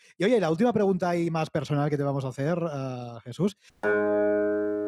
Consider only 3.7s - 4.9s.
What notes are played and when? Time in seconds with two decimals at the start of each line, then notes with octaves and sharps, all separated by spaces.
3.83 G#2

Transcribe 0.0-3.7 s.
Y oye, la última pregunta ahí más personal que te vamos a hacer, ah, Jesús.